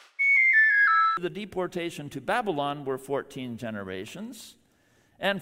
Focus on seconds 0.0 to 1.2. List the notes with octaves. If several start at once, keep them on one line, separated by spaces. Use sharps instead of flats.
C#7
C7
A6
G#6
E6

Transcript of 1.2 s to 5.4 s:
the deportation to Babylon were 14 generations, and